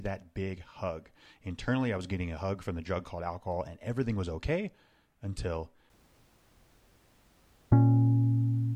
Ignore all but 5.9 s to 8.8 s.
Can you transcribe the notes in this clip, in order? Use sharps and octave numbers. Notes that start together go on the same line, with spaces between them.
A#2 C#4